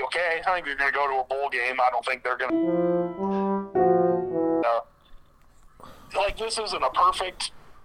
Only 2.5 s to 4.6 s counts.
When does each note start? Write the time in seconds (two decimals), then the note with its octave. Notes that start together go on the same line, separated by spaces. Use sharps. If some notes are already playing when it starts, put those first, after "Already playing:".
Already playing: E4
2.63 F3
3.18 G3
3.75 F3 F#4
4.31 E3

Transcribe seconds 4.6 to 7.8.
to. Like, this isn't a perfect